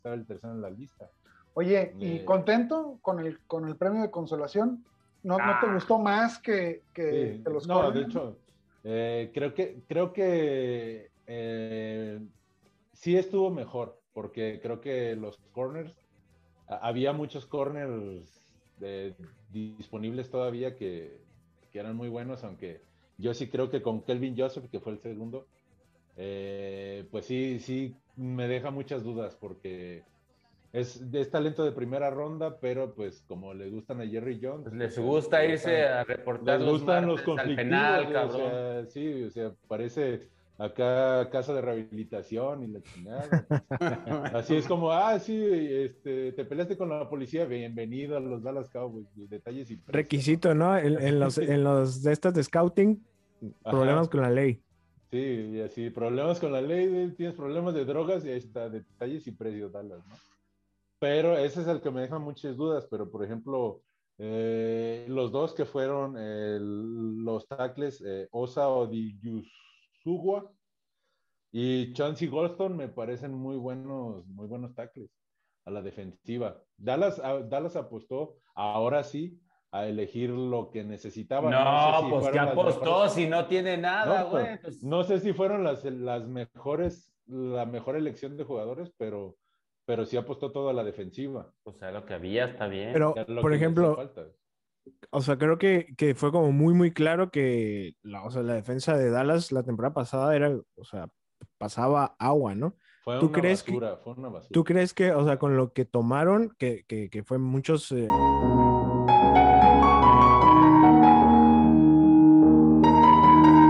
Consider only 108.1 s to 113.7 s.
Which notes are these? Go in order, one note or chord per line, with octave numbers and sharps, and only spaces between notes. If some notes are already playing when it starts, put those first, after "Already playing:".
Already playing: C#2 A#5
B2
B2
G#5
C#2
F#5
C#2 G#5
C#6
B2 B5
C#6
D#3 B5
A#5
D#2 F#5
G#5
D#2
D#3
D#3
D#2
D#2 A#5
B5
D#3 B5
A#5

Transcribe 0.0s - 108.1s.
estaba el tercero en la lista. Oye, ¿y Eh. contento con el, con el premio de consolación? ¿No, ¿no Ah. te gustó más que, que, Sí, que los no, de hecho, eh, creo que creo que eh, sí estuvo mejor, porque creo que los corners, había muchos corners de- disponibles todavía que, que eran muy buenos, aunque yo sí creo que con Kelvin Joseph, que fue el segundo, eh, pues sí, sí me deja muchas dudas, porque es, es talento de primera ronda, pero pues como le gustan a Jerry Jones. Pues les gusta irse a reportar Les gustan los penal, o sea, sí, o sea, parece acá casa de rehabilitación y la chingada. Así es como, ah, sí, este, te peleaste con la policía, bienvenido a los Dallas Cowboys, y detalles y precios. Requisito, ¿no? En, en los, en los de estas de scouting, Ajá. problemas con la ley. Sí, y así, problemas con la ley, tienes problemas de drogas y ahí está, detalles y precios Dallas, ¿no? Pero ese es el que me deja muchas dudas, pero por ejemplo, Eh, los dos que fueron el- los tackles, eh, Osa Odiyusugwa y Chauncey Goldstone me parecen muy buenos, muy buenos tackles a la defensiva. Dallas, a- Dallas apostó ahora sí a elegir lo que necesitaba. No, sé si pues que fueron las apostó mejores- si no tiene nada, no, güey. pues, pues- no sé si fueron las, las mejores, la mejor elección de jugadores, pero, pero sí apostó todo a la defensiva. O sea, lo que había está bien. Pero, por ejemplo, falta. O sea, creo que, que fue como muy, muy claro que la, o sea, la defensa de Dallas la temporada pasada era, o sea, pasaba agua, ¿no? Fue ¿tú una crees que- fue una basura. ¿Tú crees que, o sea, con lo que tomaron, que, que, que fue muchos eh,